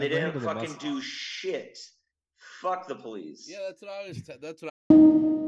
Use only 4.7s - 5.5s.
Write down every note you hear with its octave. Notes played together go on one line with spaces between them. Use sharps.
D#4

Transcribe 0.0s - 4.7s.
they I've didn't into the fucking do shit fuck the police Yeah, that's what I always. Te- that's what